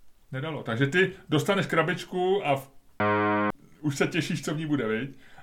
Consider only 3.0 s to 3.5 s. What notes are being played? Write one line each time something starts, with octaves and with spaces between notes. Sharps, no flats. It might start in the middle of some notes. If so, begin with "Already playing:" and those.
Already playing: G#2